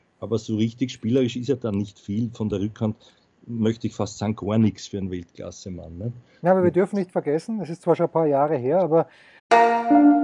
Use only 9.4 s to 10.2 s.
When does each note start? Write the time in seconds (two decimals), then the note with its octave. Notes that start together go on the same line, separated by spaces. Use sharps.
9.51 A#3 F5 A#5
9.91 D4 F5